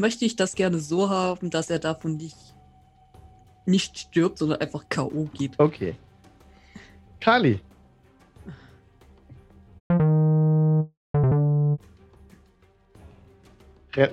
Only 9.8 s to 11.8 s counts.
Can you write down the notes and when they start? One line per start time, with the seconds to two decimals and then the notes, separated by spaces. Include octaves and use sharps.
9.90 F3
10.00 D#3
11.14 D3
11.23 C3
11.32 D3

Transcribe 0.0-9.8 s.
möchte ich das gerne so haben, dass er davon nicht, nicht stirbt, sondern einfach K.O. geht. Okay. Kali.